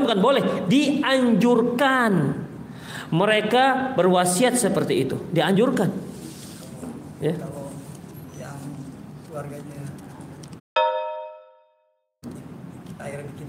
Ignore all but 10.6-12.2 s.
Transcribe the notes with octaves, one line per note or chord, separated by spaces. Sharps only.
C5 D#5 A#5 E6